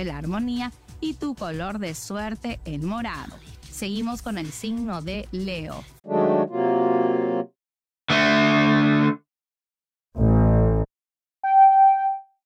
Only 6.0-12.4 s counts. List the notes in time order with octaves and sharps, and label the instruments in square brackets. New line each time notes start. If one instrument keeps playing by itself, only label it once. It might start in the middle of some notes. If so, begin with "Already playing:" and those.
[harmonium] D#3 F#3 G#3 A3 D4
C3 F#3 A#3 F4
[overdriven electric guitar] D3 A3
[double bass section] A1
[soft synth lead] G5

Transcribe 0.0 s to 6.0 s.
la armonía y tu color de suerte el morado. Seguimos con el signo de Leo.